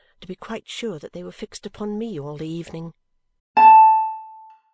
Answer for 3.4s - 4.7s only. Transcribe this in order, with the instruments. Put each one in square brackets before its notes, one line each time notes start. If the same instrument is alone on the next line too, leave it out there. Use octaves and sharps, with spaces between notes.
[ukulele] A5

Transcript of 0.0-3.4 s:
to be quite sure that they were fixed upon me all the evening.